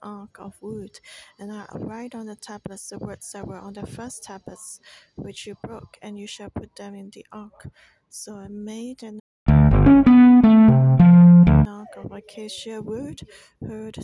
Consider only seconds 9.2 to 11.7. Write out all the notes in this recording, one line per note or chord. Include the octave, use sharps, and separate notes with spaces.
D2
G1
C#4
B3
A3
C3
F3
D2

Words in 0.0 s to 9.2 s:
ark of wood. And I will write on the tablets the words that were on the first tablets, which you broke, and you shall put them in the ark. So I made an